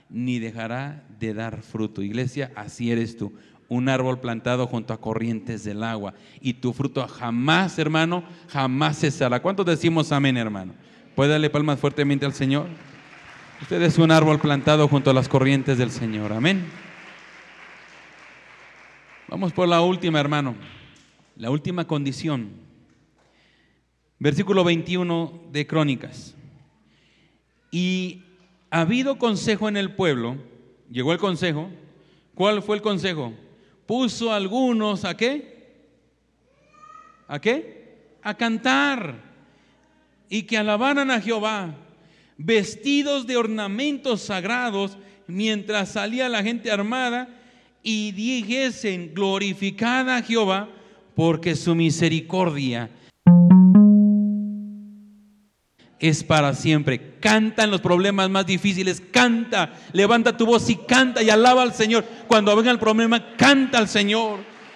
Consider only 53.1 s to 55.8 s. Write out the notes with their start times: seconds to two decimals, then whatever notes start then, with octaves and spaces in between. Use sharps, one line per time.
53.27 F3
53.50 F#3
53.75 G#3